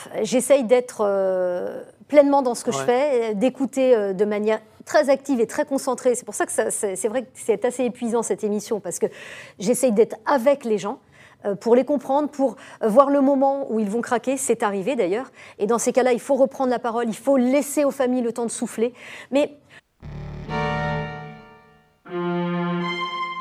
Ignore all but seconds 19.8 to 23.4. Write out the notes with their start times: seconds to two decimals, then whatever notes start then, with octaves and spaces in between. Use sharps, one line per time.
20.02 D1 D2
20.48 D#1 D#3 A3 A#4 D5 F#5
22.08 F3
22.82 C6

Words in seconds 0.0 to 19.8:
j'essaye d'être pleinement dans ce que je fais, d'écouter de manière très active et très concentrée. C'est pour ça que c'est vrai que c'est assez épuisant cette émission, parce que j'essaye d'être avec les gens. Euh, pour les comprendre, pour euh, voir le moment où ils vont craquer. C'est arrivé d'ailleurs. Et dans ces cas-là, il faut reprendre la parole, il faut laisser aux familles le temps de souffler. Mais